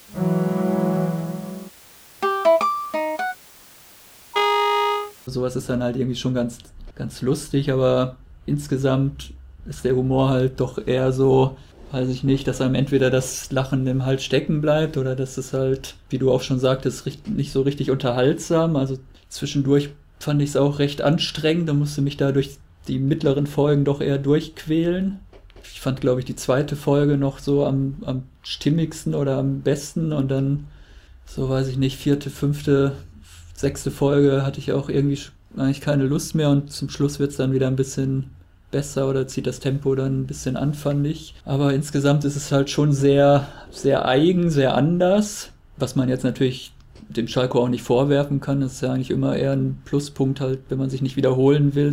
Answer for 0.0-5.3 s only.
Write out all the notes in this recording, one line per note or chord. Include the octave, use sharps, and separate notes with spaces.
E3 F#3 G#3
G4
E4
D6
D#4
F#5
G#4 A#5